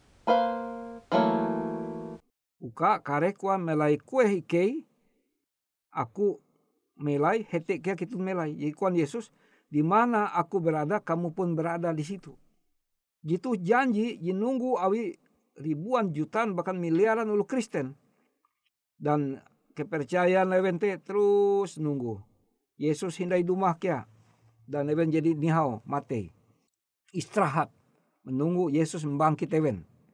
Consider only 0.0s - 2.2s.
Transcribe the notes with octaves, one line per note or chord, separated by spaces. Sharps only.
A#3 B4 C5 F5
E3 F#3 A3 A#3 C#5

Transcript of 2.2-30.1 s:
Uka kare kuan melai kue hikei aku melai hetek kia kitu melai. Jadi kuan Yesus di mana aku berada kamu pun berada di situ. Gitu janji nunggu awi ribuan jutaan bahkan miliaran ulu Kristen. Dan kepercayaan lewente terus nunggu. Yesus hindai dumah kia. Dan even jadi nihau mati. Istirahat. Menunggu Yesus membangkit even.